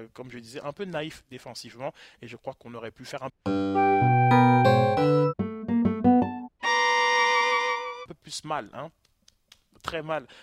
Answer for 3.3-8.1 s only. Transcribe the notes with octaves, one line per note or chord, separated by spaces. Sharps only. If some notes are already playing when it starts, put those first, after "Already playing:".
G2
G4 G5
B2
B3 A#4
G#2 C5 C#5
D3 B4 E6
A3
A#3
A3
B3
A5
B4 A#5 C6 D6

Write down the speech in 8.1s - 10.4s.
peu plus mal Hein très mal